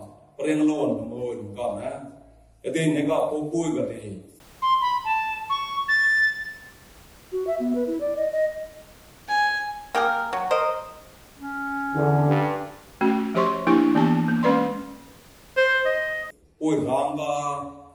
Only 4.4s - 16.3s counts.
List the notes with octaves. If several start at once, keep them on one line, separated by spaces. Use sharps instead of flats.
C6
B5
A5
C#6
A6
F#4
E5
B3
B4
E4
D5
D#5
D#5
G#5
A#3 G4 G#4 A#4
F#3
A#4 C5 D#5
C#4
E2 D3
G2
A3 C#4 F#4
F3 G4 C5 C#5 C6 C#6
F3 A#3 D4 E4 G4 C#6
E3 A#3 B3 G4 A5
A#3
G#3 C#4 B4 D5 C6
C5
D#5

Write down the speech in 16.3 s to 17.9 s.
bùi rong có,